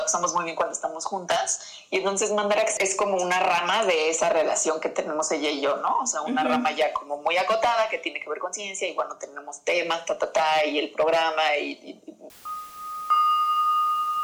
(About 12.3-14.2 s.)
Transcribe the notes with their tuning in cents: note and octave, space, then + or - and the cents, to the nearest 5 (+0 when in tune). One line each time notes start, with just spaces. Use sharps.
D#6 -5
D#6 -20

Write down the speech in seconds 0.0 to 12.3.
pasamos muy bien cuando estamos juntas. Y entonces Mandarax es como una rama de esa relación que tenemos ella y yo, ¿no? O sea, una rama ya como muy acotada que tiene que ver con ciencia y bueno, tenemos temas, ta, ta, ta, y el programa y,